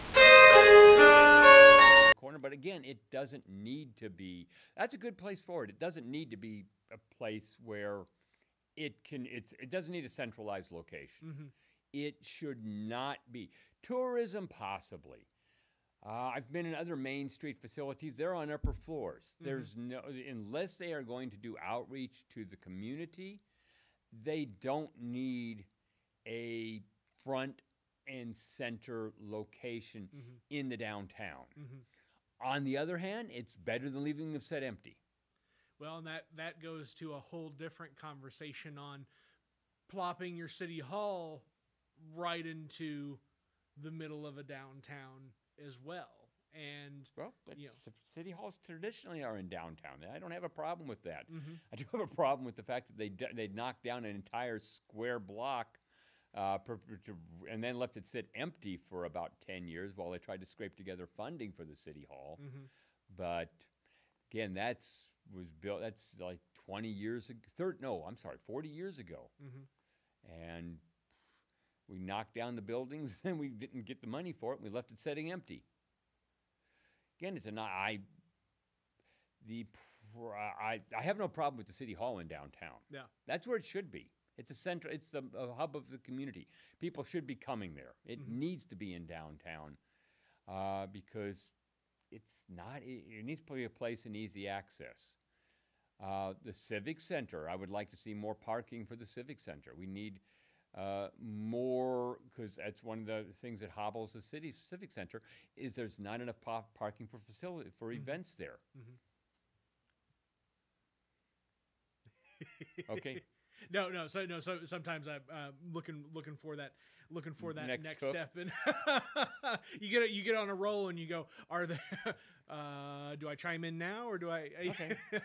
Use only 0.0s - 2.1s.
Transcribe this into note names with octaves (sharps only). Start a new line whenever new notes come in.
C5 D#5
G#4
D4
C#5
A#5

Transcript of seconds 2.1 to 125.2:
corner. But again, it doesn't need to be. That's a good place for it. It doesn't need to be a place where it can. It's. It doesn't need a centralized location. It should not be tourism, possibly. Uh, I've been in other Main Street facilities. They're on upper floors. Mm-hmm. There's no unless they are going to do outreach to the community they don't need a front and center location mm-hmm. in the downtown. Mm-hmm. On the other hand, it's better than leaving them set empty. Well, and that that goes to a whole different conversation on plopping your city hall right into the middle of a downtown as well. And Well, but Yeah. c- city halls traditionally are in downtown. I don't have a problem with that. Mm-hmm. I do have a problem with the fact that they d- they knocked down an entire square block. Uh, per, per- to, and then left it sit empty for about 10 years while they tried to scrape together funding for the city hall. Mm-hmm. But again, that's was built. That's like 20 years ago. Third, no, I'm sorry, 40 years ago. And we knocked down the buildings, and we didn't get the money for it. And we left it sitting empty. Again, it's a not. I the I I have no problem with the city hall in downtown. Yeah. That's where it should be. It's a center. It's the a hub of the community. People should be coming there. It needs to be in downtown uh, because it's not. It, it needs to be a place in easy access. Uh, the civic center. I would like to see more parking for the civic center. We need uh, more because that's one of the things that hobbles the city civic center is there's not enough pa- parking for facility for events there. okay. No, no. So no. So sometimes I'm uh, looking looking for that looking for that Next next, step, and you get you get on a roll, and you go, "Are there? Uh, do I chime in now, or do I?" Okay.